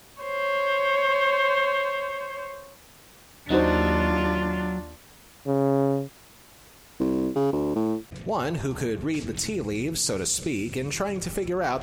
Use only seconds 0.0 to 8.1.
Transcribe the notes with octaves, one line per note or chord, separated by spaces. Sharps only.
C5 C#5
D#2 F#3 D4 D#4 F4 F#4 C5
C#3
C2
C#3
D2
A2